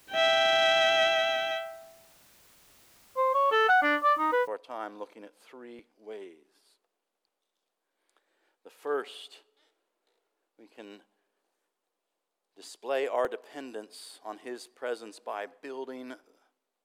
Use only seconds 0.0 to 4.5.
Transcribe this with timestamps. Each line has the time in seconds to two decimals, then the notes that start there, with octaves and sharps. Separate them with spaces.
0.11 E5 G5
3.17 C5
3.34 C#5
3.51 A4
3.69 F#5
3.83 D4
4.03 D5
4.19 D#4
4.32 B4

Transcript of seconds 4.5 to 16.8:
our time looking at three ways. The first, we can display our dependence on His presence by building